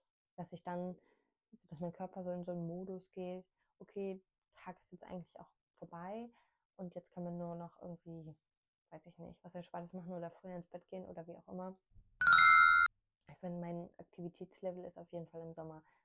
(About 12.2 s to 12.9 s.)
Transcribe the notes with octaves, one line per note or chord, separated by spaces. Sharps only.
F#6
F6
E6
C7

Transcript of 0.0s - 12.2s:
dass ich dann, also dass mein Körper so in so einen Modus geht, okay, Tag ist jetzt eigentlich auch vorbei und jetzt kann man nur noch irgendwie, weiß ich nicht, was Entspanntes machen oder früher ins Bett gehen oder wie auch immer.